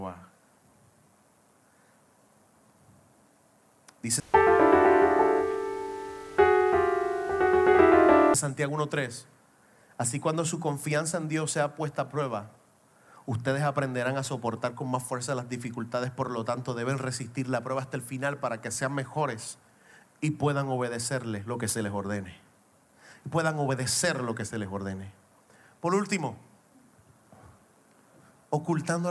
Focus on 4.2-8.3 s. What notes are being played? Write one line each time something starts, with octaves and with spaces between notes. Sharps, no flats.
G4 A4
F4 G4
D4 E4
E4 F#4
F4 G4
F#4 G#4
G4 A4
F#4 G#4
F4 G4
G4
F#4 G#4
F#4 G#4
F#4 G#4
G4
E4 F#4
D#4 F4
D4 E4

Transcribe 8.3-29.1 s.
Santiago 1.3, así cuando su confianza en Dios sea puesta a prueba, ustedes aprenderán a soportar con más fuerza las dificultades, por lo tanto deben resistir la prueba hasta el final para que sean mejores y puedan obedecerles lo que se les ordene. Y puedan obedecer lo que se les ordene. Por último, ocultando